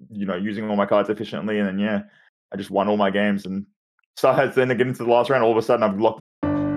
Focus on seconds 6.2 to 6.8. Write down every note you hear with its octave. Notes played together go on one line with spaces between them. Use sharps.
G1 D4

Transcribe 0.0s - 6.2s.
you know, using all my cards efficiently, and then yeah, I just won all my games and so I then to get into the last round, all of a sudden I'm locked